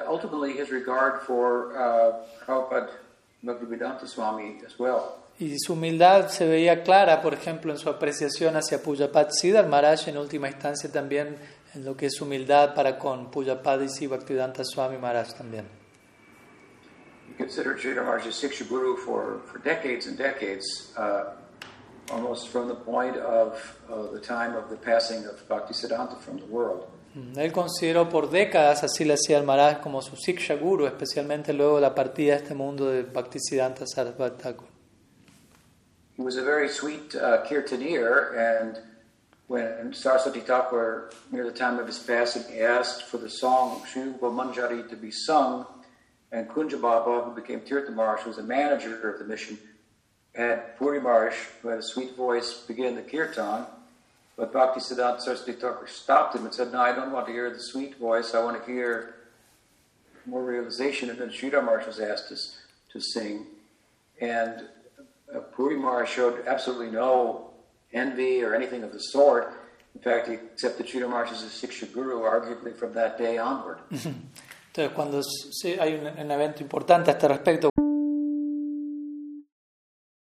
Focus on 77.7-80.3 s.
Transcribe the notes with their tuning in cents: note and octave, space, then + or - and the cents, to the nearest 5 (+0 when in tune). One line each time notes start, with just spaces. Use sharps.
D4 +0